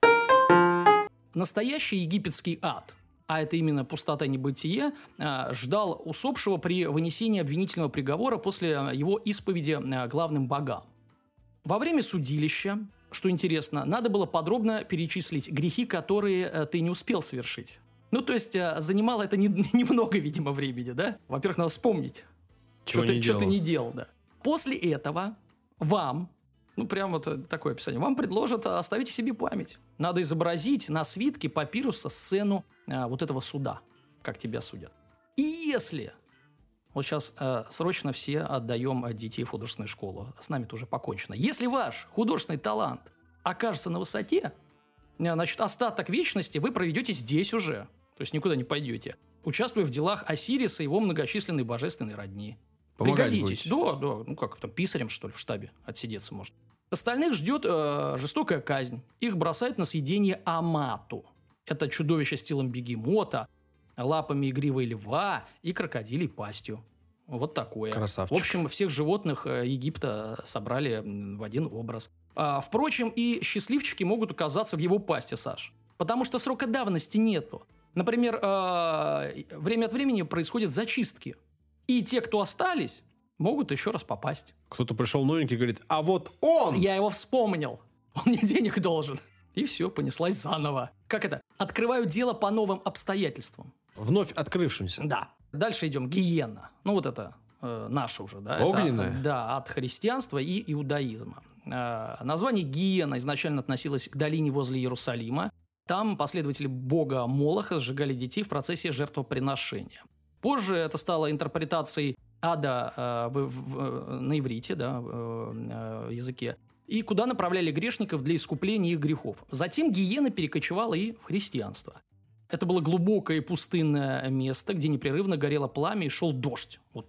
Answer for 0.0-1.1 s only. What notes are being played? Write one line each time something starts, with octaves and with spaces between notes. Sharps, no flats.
A#4
C5
F3
G#4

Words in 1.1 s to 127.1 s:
Настоящий египетский ад а это именно пустота небытие, э, ждал усопшего при вынесении обвинительного приговора после его исповеди э, главным богам. Во время судилища, что интересно, надо было подробно перечислить грехи, которые э, ты не успел совершить. Ну, то есть, э, занимало это не- немного, видимо, времени, да? Во-первых, надо вспомнить, Чего что, не ты, что ты не делал, да. После этого вам, ну, прям вот э, такое описание, вам предложат э, оставить себе память. Надо изобразить на свитке папируса сцену э, вот этого суда, как тебя судят. И если... Вот сейчас э, срочно все отдаем детей в художественную школу. С нами тоже покончено. Если ваш художественный талант окажется на высоте, значит, остаток вечности вы проведете здесь уже. То есть никуда не пойдете. Участвуя в делах Осириса и его многочисленной божественной родни. Помогать Пригодитесь. будете. Да, да. Ну как там, писарем, что ли, в штабе отсидеться может. Остальных ждет э, жестокая казнь. Их бросают на съедение Амату. Это чудовище с телом бегемота, лапами игривой льва и крокодилей пастью. Вот такое. Красавчик. В общем, всех животных э, Египта собрали в один образ. А, впрочем, и счастливчики могут оказаться в его пасти, Саш. Потому что срока давности нету. Например, э, время от времени происходят зачистки. И те, кто остались, могут еще раз попасть. Кто-то пришел новенький и говорит, а вот он! Я его вспомнил. Он мне денег должен. И все, понеслась заново. Как это? Открываю дело по новым обстоятельствам. Вновь открывшимся. Да. Дальше идем. Гиена. Ну, вот это э, наше уже, да? Это, Огненная? да, от христианства и иудаизма. Э, название Гиена изначально относилось к долине возле Иерусалима. Там последователи бога Молоха сжигали детей в процессе жертвоприношения. Позже это стало интерпретацией ада э, в- в- на иврите, да, э, языке, и куда направляли грешников для искупления их грехов. Затем гиена перекочевала и в христианство. Это было глубокое и пустынное место, где непрерывно горело пламя и шел дождь. Вот